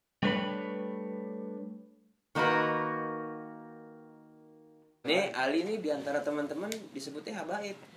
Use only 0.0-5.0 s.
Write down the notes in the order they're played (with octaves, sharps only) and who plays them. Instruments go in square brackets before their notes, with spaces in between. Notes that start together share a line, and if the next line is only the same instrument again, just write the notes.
[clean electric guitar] G3 A3 D4 B4 C#5 B5
[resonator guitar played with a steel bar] D#3 A#3 D#4 F#4 B4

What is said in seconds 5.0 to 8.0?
nih Ali nih di antara teman-teman disebutnya habaib